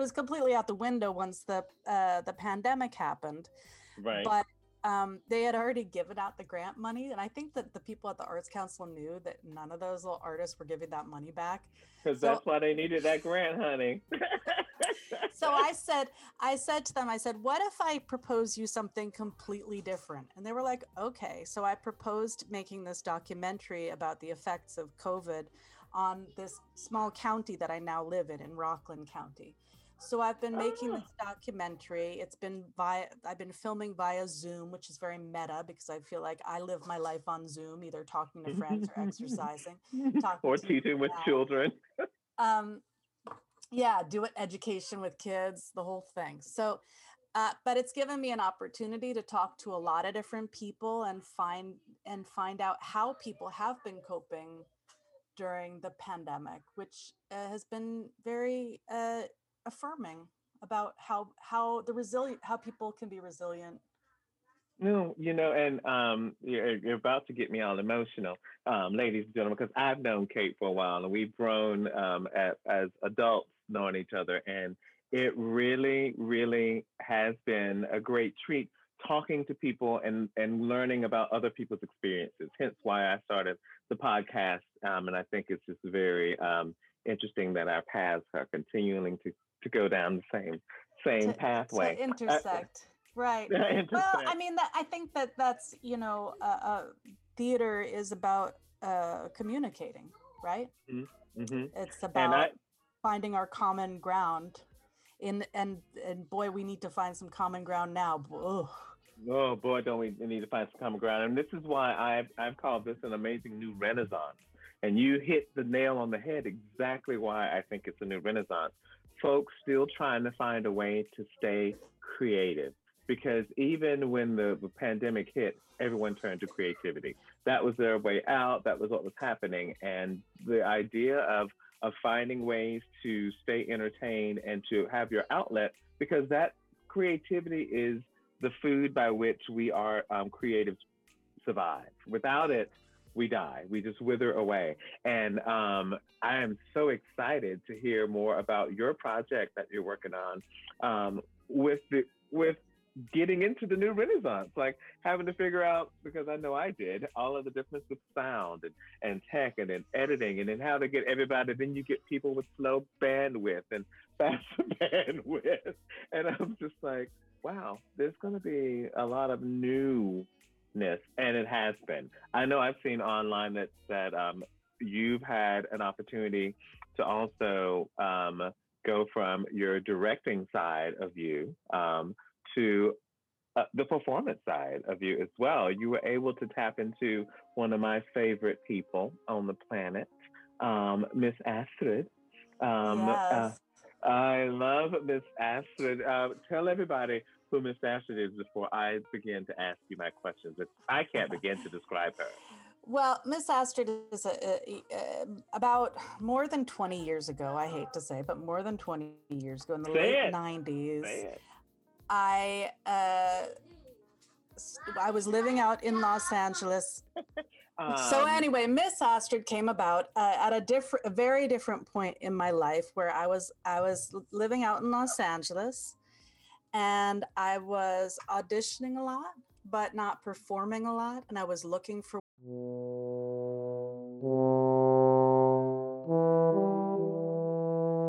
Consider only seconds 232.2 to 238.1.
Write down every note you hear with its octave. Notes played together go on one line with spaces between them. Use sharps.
B2
C3
E3
G3
E3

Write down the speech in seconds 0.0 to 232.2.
was completely out the window once the uh the pandemic happened Right. but um, they had already given out the grant money and i think that the people at the arts council knew that none of those little artists were giving that money back. Because so- that's why they needed that grant, honey. so i said i said to them i said what if i propose you something completely different? And they were like okay. So i proposed making this documentary about the effects of covid on this small county that i now live in in rockland county so i've been making this documentary. It's been via i've been filming via zoom which is very meta because i feel like i live my life on zoom either talking to friends or exercising talking or teaching with children. um yeah do it education with kids the whole thing. So uh, but it's given me an opportunity to talk to a lot of different people and find and find out how people have been coping during the pandemic which uh, has been very uh, affirming about how how the resilient how people can be resilient No, you know, and um, you're, you're about to get me all emotional, um, ladies and gentlemen, because I've known Kate for a while, and we've grown um, at, as adults knowing each other, and it really, really has been a great treat talking to people and and learning about other people's experiences. Hence, why I started the podcast, um, and I think it's just very um, interesting that our paths are continuing to to go down the same same to, pathway. to intersect right well Intersect. i mean that i think that that's you know uh, uh, theater is about uh, communicating right Mm-hmm. it's about I- finding our common ground in and and boy we need to find some common ground now Ugh. Oh boy, don't we need to find some common ground? And this is why I've I've called this an amazing new renaissance. And you hit the nail on the head exactly why I think it's a new renaissance. Folks still trying to find a way to stay creative. Because even when the, pandemic hit, everyone turned to creativity. That was their way out. That was what was happening. And the idea of of finding ways to stay entertained and to have your outlet, because that creativity is the food by which we are um, survive. Without it, we die. We just wither away. And um, I am so excited to hear more about your project that you're working on um, with the with getting into the new renaissance like having to figure out because i know i did all of the difference with sound and, and tech and then editing and then how to get everybody then you get people with slow bandwidth and fast bandwidth and i'm just like wow, there's going to be a lot of newness, and it has been. I know I've seen online that that um, you've had an opportunity to also um, go from your directing side of you um, to uh, the performance side of you as well. You were able to tap into one of my favorite people on the planet, um, Miss Astrid. Um, uh, yes. I love Miss Astrid. Uh, tell everybody who Miss Astrid is before I begin to ask you my questions. I can't begin to describe her. Well, Miss Astrid is a, a, a- about more than 20 years ago. I hate to say, but more than 20 years ago in the Say late it. 90s, Say. I uh, I was living out in Los Angeles. so Um, anyway, Miss Astrid came about uh, at a different, a very different point in my life where I was I was living out in Los Angeles, and I was auditioning a lot, but not performing a lot, and I was looking for